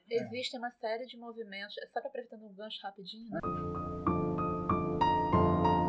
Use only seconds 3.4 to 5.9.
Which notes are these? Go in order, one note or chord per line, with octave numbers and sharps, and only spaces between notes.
G1 F2 D3 F3 D#6
D#6
G1 F2 D3 F3 D6
D#6
G1 F2 D3 F3 D6
A#5
G1 F2 D3 F3 C6
A#5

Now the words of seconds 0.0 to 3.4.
Né? Existe uma série de movimentos, só para apresentando um gancho rapidinho, né?